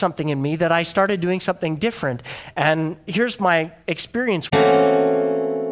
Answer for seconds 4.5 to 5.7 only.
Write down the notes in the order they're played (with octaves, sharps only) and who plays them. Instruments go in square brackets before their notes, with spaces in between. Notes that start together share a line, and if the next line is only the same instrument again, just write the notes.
[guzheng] E3 A3 A#3 C4 C#4 F#4